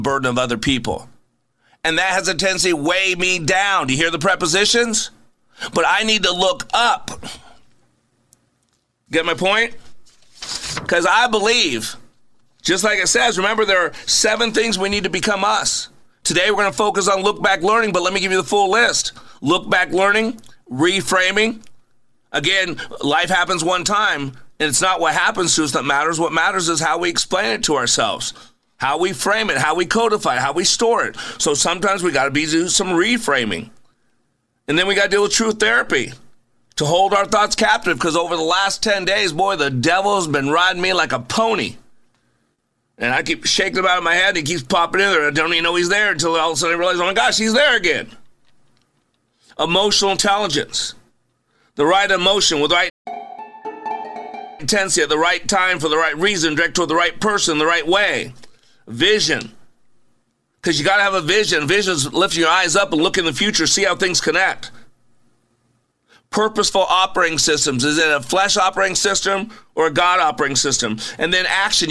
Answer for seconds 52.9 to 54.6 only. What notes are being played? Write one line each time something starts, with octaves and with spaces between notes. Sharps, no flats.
F#5
G5
A5
D#4 A4 A5
A5
G5
D#5
F#5
G5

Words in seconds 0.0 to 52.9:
burden of other people. And that has a tendency to weigh me down. Do you hear the prepositions? But I need to look up. Get my point? Because I believe, just like it says, remember there are seven things we need to become us. Today we're going to focus on look back learning, but let me give you the full list. Look back learning, reframing. Again, life happens one time, and it's not what happens to us that matters. What matters is how we explain it to ourselves, how we frame it, how we codify it, how we store it. So sometimes we got to be do some reframing. And then we got to deal with truth therapy to hold our thoughts captive because over the last 10 days, boy, the devil's been riding me like a pony. And I keep shaking him out of my head and he keeps popping in there. I don't even know he's there until all of a sudden I realize, oh my gosh, he's there again. Emotional intelligence the right emotion with the right